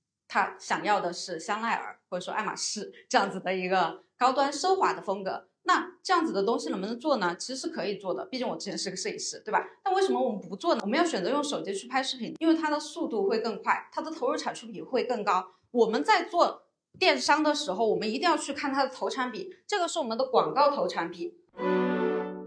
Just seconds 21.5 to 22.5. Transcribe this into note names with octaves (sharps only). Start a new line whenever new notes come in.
F#3 B3 D4 B4
A4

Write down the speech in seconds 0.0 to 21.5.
他想要的是香奈儿或者说爱马仕这样子的一个高端奢华的风格。那这样子的东西能不能做呢？其实是可以做的，毕竟我之前是个摄影师，对吧？但为什么我们不做呢？我们要选择用手机去拍视频，因为它的速度会更快，它的投入产出比会更高。我们在做电商的时候，我们一定要去看它的投产比，这个是我们的广告投产比。